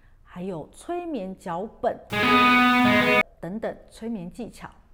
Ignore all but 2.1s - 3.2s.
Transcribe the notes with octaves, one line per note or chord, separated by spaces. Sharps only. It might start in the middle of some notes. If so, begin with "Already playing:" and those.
G#3
B3
G#3
B3